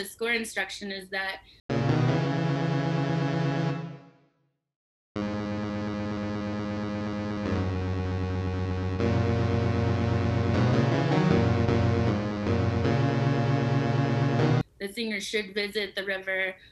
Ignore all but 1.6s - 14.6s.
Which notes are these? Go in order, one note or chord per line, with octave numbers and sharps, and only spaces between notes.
A#2 C#3
B2 D#3
C#3 E3
G#2
F#2
F#2 A#2
G#2 B2
A#2 C#3
C#3 E3
D#3 F#3
F#2 A#2
F#2 A#2
G#2
F#2 A#2
A#2 C#3
B2 D#3